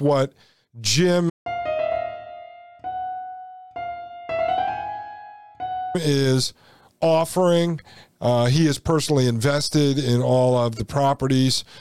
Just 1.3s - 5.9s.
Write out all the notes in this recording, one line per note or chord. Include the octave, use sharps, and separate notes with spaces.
F5
D#5
E5
F5
F#5
F5
E5
F5
F#5
G5
G#5
F#5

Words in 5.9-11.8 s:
is offering uh, he is personally invested in all of the properties